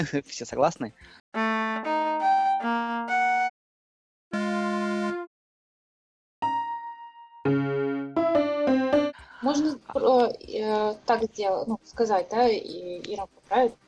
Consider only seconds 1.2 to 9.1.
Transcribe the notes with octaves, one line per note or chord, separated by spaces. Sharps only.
A3
D#4
G5
A#3
F#5
G#3 F4
A#5
C#3
E4
D4
C4
D4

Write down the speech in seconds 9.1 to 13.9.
Можно э, так сделать, ну, сказать, да, и Ира поправит,